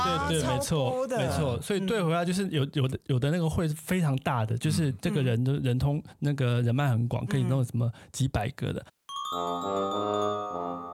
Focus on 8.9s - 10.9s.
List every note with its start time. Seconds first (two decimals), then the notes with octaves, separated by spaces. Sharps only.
9.09 C#6
9.16 D6
9.25 D#6
9.32 F2 E6
9.47 D#6
9.61 G2 E6
9.76 D#6
9.91 G#2 D#6
10.14 D#6
10.22 D6
10.51 F2